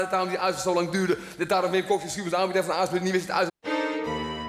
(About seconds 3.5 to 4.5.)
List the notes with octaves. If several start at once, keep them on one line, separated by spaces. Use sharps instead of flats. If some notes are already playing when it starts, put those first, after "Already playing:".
D4 D#4 A4 A#4 C5
D#2 B5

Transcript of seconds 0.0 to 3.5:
Dat daarom die uitslag zo lang duurde. Dat daarom Wim Kok zijn excuses aanbiedt en Van Aartsen niet wist dat de hij